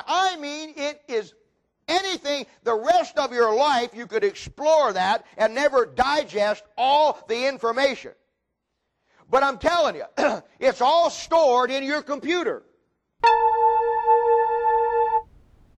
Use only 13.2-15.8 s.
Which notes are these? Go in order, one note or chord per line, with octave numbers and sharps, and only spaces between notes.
A#4 A5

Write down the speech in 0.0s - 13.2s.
I mean, it is anything, the rest of your life, you could explore that and never digest all the information. But I'm telling you, it's all stored in your computer.